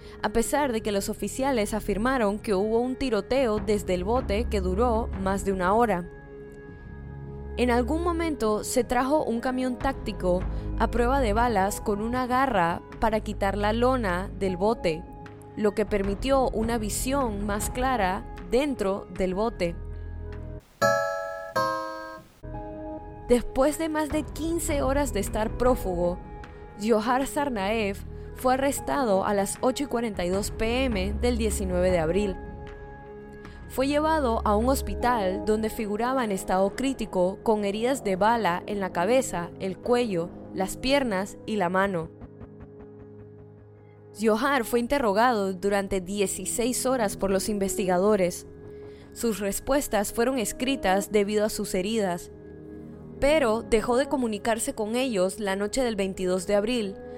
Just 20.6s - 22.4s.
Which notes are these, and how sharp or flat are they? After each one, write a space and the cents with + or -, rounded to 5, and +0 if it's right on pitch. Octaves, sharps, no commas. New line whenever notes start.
C#5 +40 E5 +0 G#5 +5
D#4 +45 C5 +25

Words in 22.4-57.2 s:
Después de más de 15 horas de estar prófugo, Johar Sarnaev fue arrestado a las 8.42 pm del 19 de abril. Fue llevado a un hospital donde figuraba en estado crítico con heridas de bala en la cabeza, el cuello, las piernas y la mano. Johar fue interrogado durante 16 horas por los investigadores. Sus respuestas fueron escritas debido a sus heridas pero dejó de comunicarse con ellos la noche del 22 de abril,